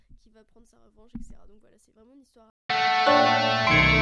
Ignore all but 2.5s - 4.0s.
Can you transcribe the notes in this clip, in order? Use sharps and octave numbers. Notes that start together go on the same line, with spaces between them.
A3 F#5
A#2 D4 C#5 F#5 G5
B1 F#2 D#3 C6 G#6 C#7 D7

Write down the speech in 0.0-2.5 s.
qui va prendre sa revanche, etc. Donc voilà, c'est vraiment une histoire